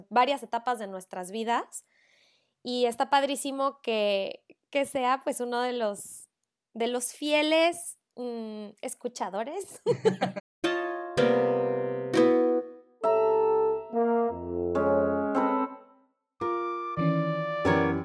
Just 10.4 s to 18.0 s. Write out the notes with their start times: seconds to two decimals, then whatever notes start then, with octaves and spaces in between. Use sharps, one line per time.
10.64 F4 C#5 D#5 A5
11.17 C3 G3 A#3 B3
12.14 B3 E4 F#4
13.04 C#2 G4 A4 E5 A#5
13.92 A#3
14.30 F2
14.75 G#3 C#4
15.35 C4 C#4 A4 B4
16.41 F4 A#4 D6
16.97 D#3 E3 C#4 D5
17.65 F#2 E3 B3 G4 A#4 C#5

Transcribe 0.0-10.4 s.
varias etapas de nuestras vidas. Y está padrísimo que, que sea pues uno de los, de los fieles Mm, escuchadores